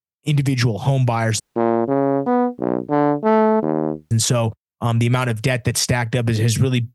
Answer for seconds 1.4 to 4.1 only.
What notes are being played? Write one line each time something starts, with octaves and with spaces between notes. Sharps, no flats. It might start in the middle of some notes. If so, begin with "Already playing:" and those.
A#2
C#3
B3
B1
D3
A3
D#2